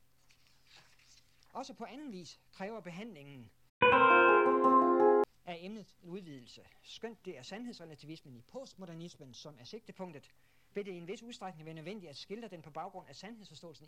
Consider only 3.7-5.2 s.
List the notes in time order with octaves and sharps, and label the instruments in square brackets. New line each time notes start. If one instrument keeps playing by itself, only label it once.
[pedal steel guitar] B4
[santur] C4 [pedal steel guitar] A#4 C5
[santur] F4
G#4
C4
C4
F4
G#4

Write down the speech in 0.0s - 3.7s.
Også på anden vis kræver behandlingen